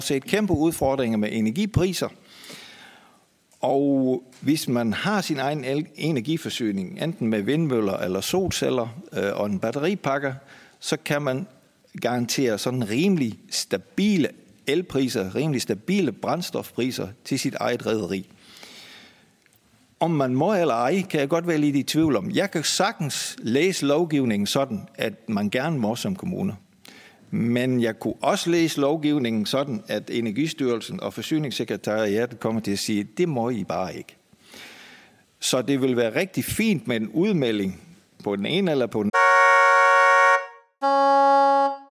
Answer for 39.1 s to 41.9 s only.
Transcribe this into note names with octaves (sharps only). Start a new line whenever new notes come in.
A#4 C#5 F#5
C#4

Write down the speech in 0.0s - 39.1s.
set kæmpe udfordringer med energipriser, Og hvis man har sin egen energiforsyning, enten med vindmøller eller solceller øh, og en batteripakke, så kan man garantere sådan rimelig stabile elpriser, rimelig stabile brændstofpriser til sit eget rederi. Om man må eller ej, kan jeg godt være lidt i tvivl om. Jeg kan sagtens læse lovgivningen sådan, at man gerne må som kommune. Men jeg kunne også læse lovgivningen sådan, at Energistyrelsen og Forsyningssekretariatet kommer til at sige, at det må I bare ikke. Så det vil være rigtig fint med en udmelding på den ene eller på den